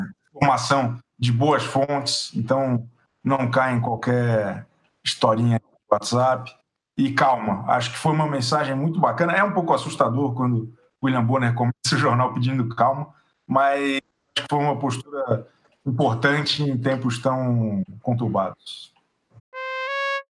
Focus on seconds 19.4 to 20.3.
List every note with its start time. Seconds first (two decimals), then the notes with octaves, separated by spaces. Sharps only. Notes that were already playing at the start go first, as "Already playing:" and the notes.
19.55 C5
19.88 C#5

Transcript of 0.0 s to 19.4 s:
informação de boas fontes, então não cai em qualquer historinha do WhatsApp. E calma, acho que foi uma mensagem muito bacana. É um pouco assustador quando William Bonner começa o jornal pedindo calma, mas acho que foi uma postura importante em tempos tão conturbados.